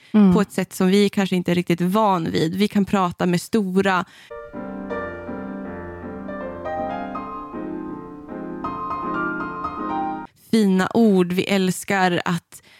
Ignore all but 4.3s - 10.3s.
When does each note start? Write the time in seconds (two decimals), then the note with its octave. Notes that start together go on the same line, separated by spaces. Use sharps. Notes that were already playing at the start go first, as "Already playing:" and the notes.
Already playing: A#4 D5
4.53 D3 G3 C4
4.90 F2 A#4 D5
5.27 D3 G3 C4
5.65 F2
6.02 D3 G3 C4
6.28 D5
6.41 F2 C5
6.65 D#5 G5
6.77 D3 G3 C4
6.89 F5 G#5
7.15 D3 C6 D#6
7.53 F3 G#3 C4 D#4
7.89 D3
8.28 F3 G#3 C4 D#4
8.64 D3 C6 D#6
8.90 C6 D#6
9.03 F3 G#3 C4 D#4
9.14 D6 F6
9.39 D3 C6 D#6
9.64 C6 D#6
9.77 F3 G#3 C4 D#4
9.89 G5 A#5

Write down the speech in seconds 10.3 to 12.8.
fina ord. Vi älskar att,